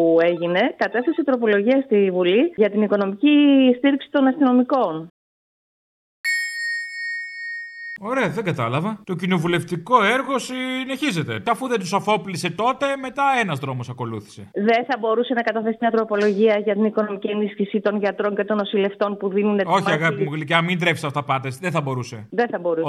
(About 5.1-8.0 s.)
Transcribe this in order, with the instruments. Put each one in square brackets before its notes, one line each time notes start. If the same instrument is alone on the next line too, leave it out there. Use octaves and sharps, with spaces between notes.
[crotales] A#6 C#7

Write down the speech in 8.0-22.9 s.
Ωραία, δεν κατάλαβα. Το κοινοβουλευτικό έργο συνεχίζεται. Αφού δεν τους αφόπλησε τότε, μετά ένας δρόμος ακολούθησε. Δεν θα μπορούσε να καταθέσει μια τροπολογία για την οικονομική ενίσχυση των γιατρών και των νοσηλευτών που δίνουν. Όχι, αγάπη μου γλυκιά, μην τρέψεις αυτά πάτε. Δεν θα μπορούσε. Δεν θα μπορούσε.